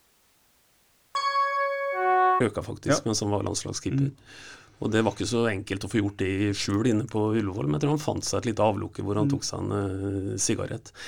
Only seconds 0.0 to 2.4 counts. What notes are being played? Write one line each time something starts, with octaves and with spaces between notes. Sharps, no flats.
C#5 G#6 C#7
F#4